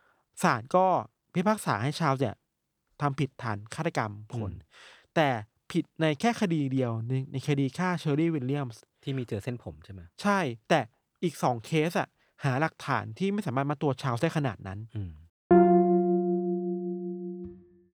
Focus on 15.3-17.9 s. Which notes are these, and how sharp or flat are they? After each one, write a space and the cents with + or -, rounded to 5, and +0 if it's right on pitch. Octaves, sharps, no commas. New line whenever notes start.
F#3 +0 F4 +0